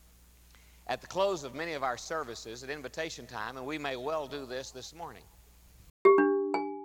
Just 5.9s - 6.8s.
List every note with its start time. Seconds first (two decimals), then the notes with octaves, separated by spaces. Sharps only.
6.05 G4
6.18 D4
6.54 G#5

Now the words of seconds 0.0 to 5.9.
At the close of many of our services at invitation time, and we may well do this this morning,